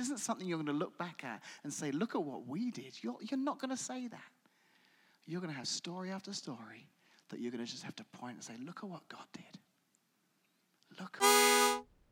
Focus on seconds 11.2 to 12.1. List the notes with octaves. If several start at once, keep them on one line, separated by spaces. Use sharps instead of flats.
B3 G#4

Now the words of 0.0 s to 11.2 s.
isn't something you're going to look back at and say, look at what we did. You're, you're not going to say that. You're going to have story after story that you're going to just have to point and say, look at what God did. Look